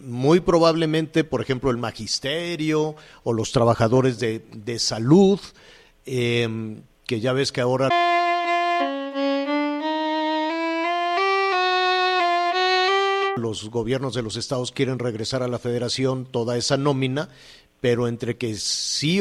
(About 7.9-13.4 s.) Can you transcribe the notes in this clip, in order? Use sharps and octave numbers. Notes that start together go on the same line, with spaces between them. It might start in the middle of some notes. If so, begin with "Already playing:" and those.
Already playing: F4
F4
C#4
C#4
D4
D#4
E4
F4
G4
F#4
F4
F#4
G4